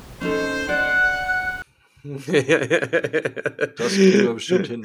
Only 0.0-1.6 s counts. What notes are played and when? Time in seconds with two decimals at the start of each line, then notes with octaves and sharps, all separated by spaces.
0.21 C#4 D#4 A4 C5
0.69 D5 F#5 F#6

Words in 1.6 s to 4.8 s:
Das kriegen wir bestimmt hin.